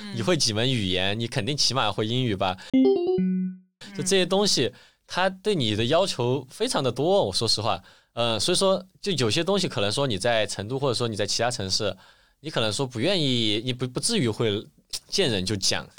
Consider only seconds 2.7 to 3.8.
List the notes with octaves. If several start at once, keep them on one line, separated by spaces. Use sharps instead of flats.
C4
G4
F4
F#4
F#3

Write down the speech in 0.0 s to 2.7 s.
你会几门语言？你肯定起码会英语吧？